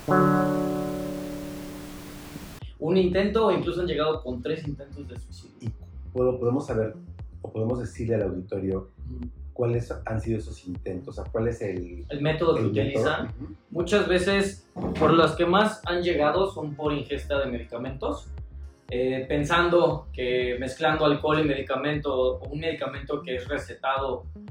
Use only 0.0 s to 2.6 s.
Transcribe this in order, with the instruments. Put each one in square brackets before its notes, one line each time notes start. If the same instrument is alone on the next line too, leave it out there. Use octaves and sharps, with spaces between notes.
[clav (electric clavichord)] D3 F#3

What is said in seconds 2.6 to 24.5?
Un intento o incluso han llegado con tres intentos de suicidio. Y puedo- podemos saber o podemos decirle al auditorio cuáles han sido esos intentos, o sea, cuál es el, El método que el método. utilizan, Ujú. muchas veces por las que más han llegado son por ingesta de medicamentos, eh, pensando que mezclando alcohol y medicamento, o un medicamento que es recetado,